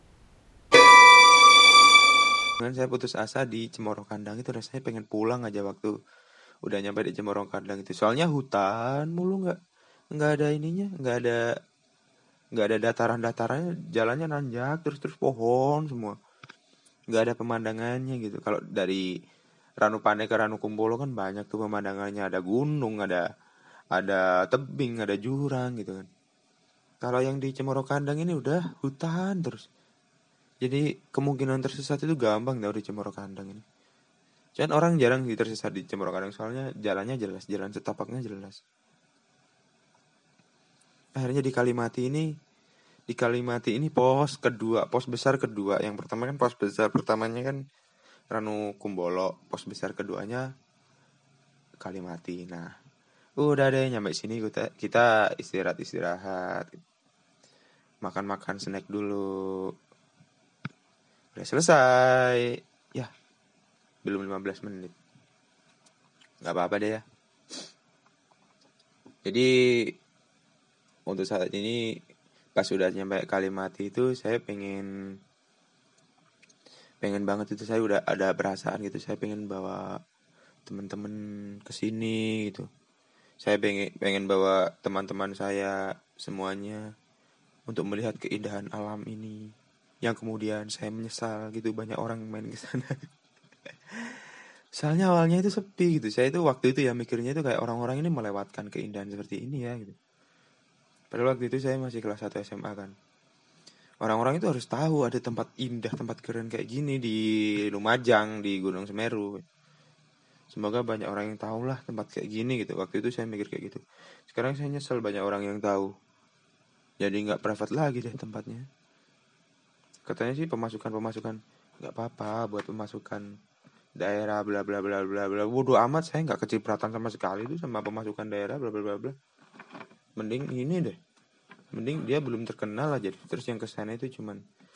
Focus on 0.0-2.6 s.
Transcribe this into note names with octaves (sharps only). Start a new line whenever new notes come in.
B4 D6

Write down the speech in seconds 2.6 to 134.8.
kan saya putus asa di Cemoro Kandang itu rasanya pengen pulang aja waktu udah nyampe di Cemoro Kandang itu. Soalnya hutan mulu nggak nggak ada ininya nggak ada nggak ada dataran datarannya jalannya nanjak terus terus pohon semua. Nggak ada pemandangannya gitu. Kalau dari Ranupane ke Ranukumbolo kan banyak tuh pemandangannya. Ada gunung ada ada tebing ada jurang gitu kan kalau yang di Cemoro Kandang ini udah hutan terus jadi kemungkinan tersesat itu gampang dari Cemoro Kandang ini. Jangan orang jarang sih tersesat di Cemoro Kandang soalnya jalannya jelas, jalan setapaknya jelas. Akhirnya di Kalimati ini di Kalimati ini pos kedua, pos besar kedua. Yang pertama kan pos besar pertamanya kan Ranu Kumbolo, pos besar keduanya Kalimati. Nah, udah deh nyampe sini kita kita istirahat istirahat makan makan snack dulu Udah selesai. Ya, belum 15 menit. Gak apa-apa deh ya. Jadi, untuk saat ini, pas sudah nyampe kalimat itu, saya pengen pengen banget itu saya udah ada perasaan gitu saya pengen bawa teman-teman ke sini gitu saya pengen pengen bawa teman-teman saya semuanya untuk melihat keindahan alam ini. Yang kemudian saya menyesal gitu banyak orang main ke sana. Soalnya awalnya itu sepi gitu. Saya itu waktu itu ya mikirnya itu kayak orang-orang ini melewatkan keindahan seperti ini ya gitu. Padahal waktu itu saya masih kelas 1 SMA kan. Orang-orang itu harus tahu ada tempat indah tempat keren kayak gini di Lumajang di Gunung Semeru. Semoga banyak orang yang tahu lah tempat kayak gini gitu. Waktu itu saya mikir kayak gitu. Sekarang saya nyesel banyak orang yang tahu jadi nggak private lagi deh tempatnya. Katanya sih pemasukan pemasukan nggak apa-apa buat pemasukan daerah bla bla bla bla bla. Bodoh amat saya nggak kecipratan sama sekali itu sama pemasukan daerah bla bla bla bla. Mending ini deh. Mending dia belum terkenal aja. Terus yang ke sana itu cuman